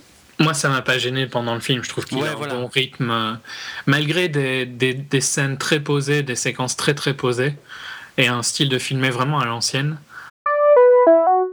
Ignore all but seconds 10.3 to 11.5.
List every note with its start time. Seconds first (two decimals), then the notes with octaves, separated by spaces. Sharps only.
10.46 D5
10.76 B4
11.07 E4
11.27 F#4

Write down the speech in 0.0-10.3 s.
Moi, ça m'a pas gêné pendant le film. Je trouve qu'il a un bon rythme, euh, malgré des, des, des, scènes très posées, des séquences très très posées, et un style de filmer vraiment à l'ancienne.